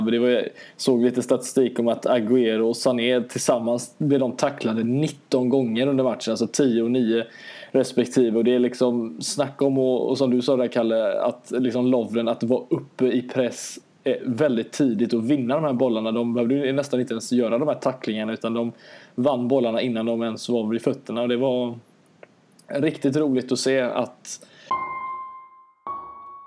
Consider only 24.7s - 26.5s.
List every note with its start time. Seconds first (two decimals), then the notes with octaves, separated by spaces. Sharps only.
24.71 C6
25.87 C#6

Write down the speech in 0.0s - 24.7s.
Men det var, jag såg lite statistik om att Agüero och Sané tillsammans blev de tacklade 19 gånger under matchen. Alltså 10 och 9 respektive. Och det är liksom snack om och, och som du sa där Kalle, att liksom Lovren att vara uppe i press Eh, väldigt tidigt och vinna de här bollarna. De behövde nästan inte ens göra de här tacklingarna utan de vann bollarna innan de ens var vid fötterna. Och det var riktigt roligt att se att